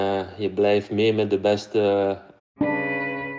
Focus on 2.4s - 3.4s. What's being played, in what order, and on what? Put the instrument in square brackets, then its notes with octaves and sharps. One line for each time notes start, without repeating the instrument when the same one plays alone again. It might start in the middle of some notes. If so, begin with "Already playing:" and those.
[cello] C#3 B4 [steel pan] D4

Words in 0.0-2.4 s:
je blijft mee met de beste